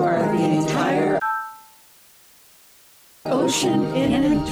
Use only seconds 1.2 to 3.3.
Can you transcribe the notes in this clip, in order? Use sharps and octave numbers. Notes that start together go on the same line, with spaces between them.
A5 E6 G6